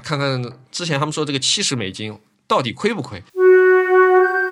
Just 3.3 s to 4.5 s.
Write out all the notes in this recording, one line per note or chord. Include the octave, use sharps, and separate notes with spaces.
F#4
G6